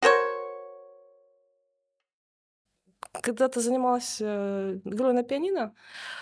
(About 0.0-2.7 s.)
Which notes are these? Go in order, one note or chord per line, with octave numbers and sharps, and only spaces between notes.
F#4 A#4 C5 C#5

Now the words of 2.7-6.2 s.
когда-то занималась э, игрой на пианино,